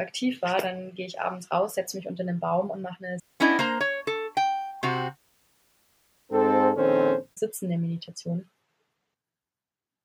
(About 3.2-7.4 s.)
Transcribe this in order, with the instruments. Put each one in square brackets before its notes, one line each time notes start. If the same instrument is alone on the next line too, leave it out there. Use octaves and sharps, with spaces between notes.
[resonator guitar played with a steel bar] B3 C#4 D4 E4 D#5
A#3 C5 A#5
C#5
A4
G5
C3 C4 F#4
[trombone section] G#2 C4 A4
A#1 D#3 C4 C#4 A4 C5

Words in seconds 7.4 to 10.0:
sitzende Meditation.